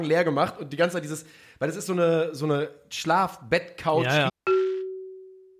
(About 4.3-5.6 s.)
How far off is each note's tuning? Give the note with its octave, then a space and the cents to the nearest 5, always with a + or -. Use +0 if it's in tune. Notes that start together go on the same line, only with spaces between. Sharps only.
F#4 +35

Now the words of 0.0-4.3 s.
äh, leer gemacht und die ganze Zeit dieses, weil das ist so eine so eine Schlaf-Bett-Couch, Ja, ja.